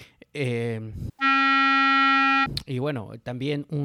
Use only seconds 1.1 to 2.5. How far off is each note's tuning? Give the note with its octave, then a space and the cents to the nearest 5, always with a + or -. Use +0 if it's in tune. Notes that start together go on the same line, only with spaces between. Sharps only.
C#4 -35